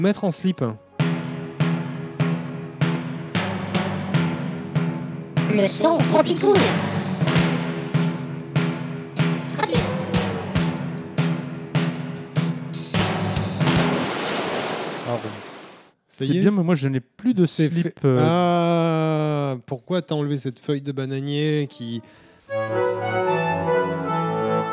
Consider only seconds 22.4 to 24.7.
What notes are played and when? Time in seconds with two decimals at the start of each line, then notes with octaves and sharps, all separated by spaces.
22.50 A2 C#5
22.69 F#3
22.75 B4
22.89 A2
23.02 F#5
23.07 F#3
23.27 E3 A5
23.46 F#2
23.66 F#2 B4
23.85 E3
24.05 E3 A4
24.24 A2
24.44 E3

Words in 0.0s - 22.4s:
mettre en slip. Le son tropicool. Y C'est est bien, mais moi, je n'ai plus de slip. fait- euh, Ah, pourquoi t'as enlevé cette feuille de bananier qui